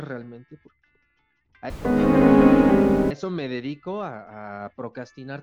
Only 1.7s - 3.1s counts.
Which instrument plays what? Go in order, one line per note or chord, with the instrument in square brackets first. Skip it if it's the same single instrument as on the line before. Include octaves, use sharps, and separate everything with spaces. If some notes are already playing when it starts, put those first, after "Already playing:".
[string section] D#3 G#3 C#4 [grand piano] B3
[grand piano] C4
C4
B3
C4
G3